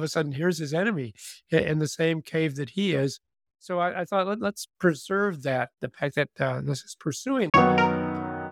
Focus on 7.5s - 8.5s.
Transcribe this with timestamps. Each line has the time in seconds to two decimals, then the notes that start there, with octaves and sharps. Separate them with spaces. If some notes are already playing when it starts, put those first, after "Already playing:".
7.54 F#2 D#3 F#3 B3 D#4 C#5
7.78 A#4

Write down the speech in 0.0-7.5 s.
a sudden, here's his enemy in the same cave that he is. So I, I thought let, us preserve that the fact that uh, this is pursuing